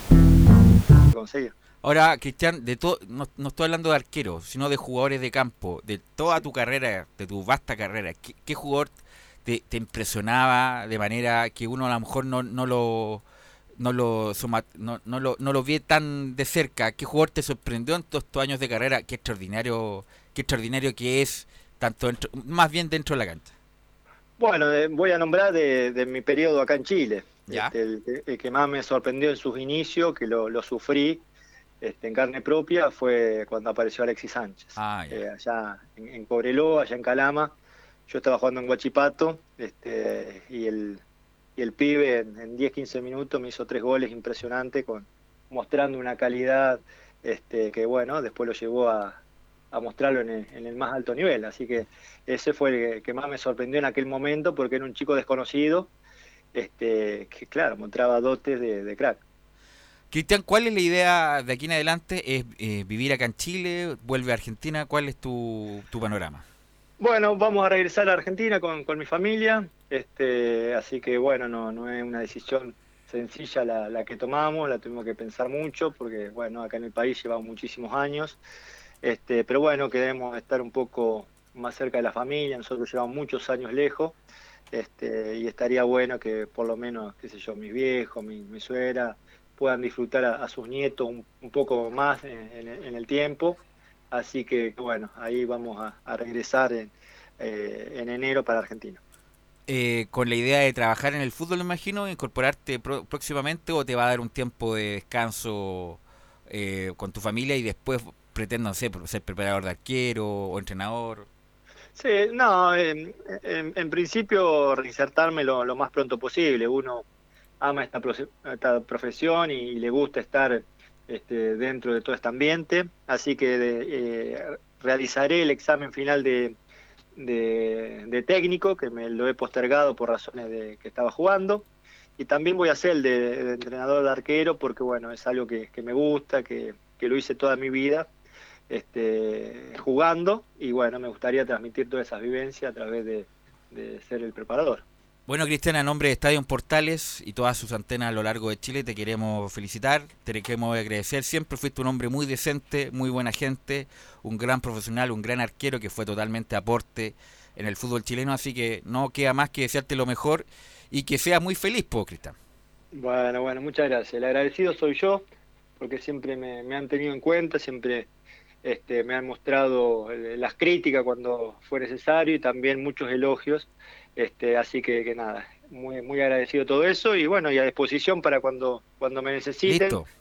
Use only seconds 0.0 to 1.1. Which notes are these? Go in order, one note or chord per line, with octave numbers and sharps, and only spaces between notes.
E1 E3 C4
D1 G2 F3 A#3
C#2 A#2 D3